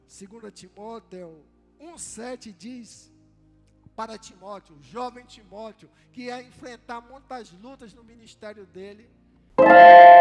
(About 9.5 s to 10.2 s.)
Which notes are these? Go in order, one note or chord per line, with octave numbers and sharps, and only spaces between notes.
C5 E5 F5 A5